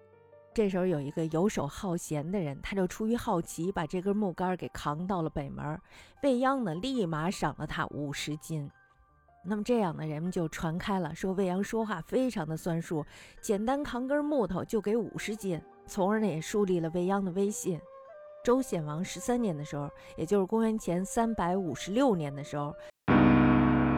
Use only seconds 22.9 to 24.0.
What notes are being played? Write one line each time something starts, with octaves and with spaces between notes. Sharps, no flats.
C#2 G2 B3 D#4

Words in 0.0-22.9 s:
这时候有一个游手好闲的人，他就出于好奇，把这根木杆给扛到了北门。未央呢，立马赏了他五十斤。那么这样呢，人们就传开了，说魏阳说话非常的算数，简单扛根木头就给五十斤，从而呢也树立了未央的威信。周显王十三年的时候，也就是公元前三百五十六年的时候，